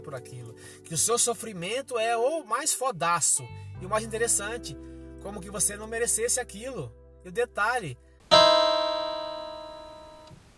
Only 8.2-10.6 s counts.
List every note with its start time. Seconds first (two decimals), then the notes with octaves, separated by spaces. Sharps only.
8.32 D#4 E4 C5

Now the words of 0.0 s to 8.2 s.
por aquilo. Que o seu sofrimento é o mais fodaço. E o mais interessante, como que você não merecesse aquilo. E o detalhe,